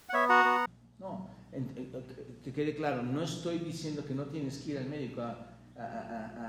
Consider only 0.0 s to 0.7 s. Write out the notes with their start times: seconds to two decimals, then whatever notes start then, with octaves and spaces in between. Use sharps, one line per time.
0.09 F#5
0.13 B3 C#5 E5
0.29 F#4 F#5 A#5
0.45 B3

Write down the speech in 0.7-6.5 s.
No, que quede claro, no estoy diciendo que no tienes que ir al médico a,